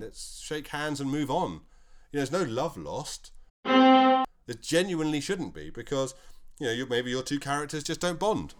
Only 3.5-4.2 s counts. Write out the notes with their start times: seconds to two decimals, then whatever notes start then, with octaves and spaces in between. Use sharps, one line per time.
3.66 C4